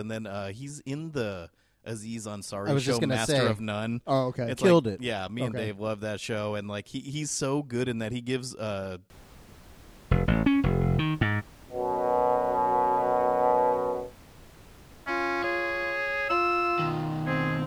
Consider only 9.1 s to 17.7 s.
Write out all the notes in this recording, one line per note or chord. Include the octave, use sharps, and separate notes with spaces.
F1
A1
C#4
F1
D#3
G#2
F#2 B2
C#4 F4
G#4 C#5
F4 E6
B2 D#3
C4 G#4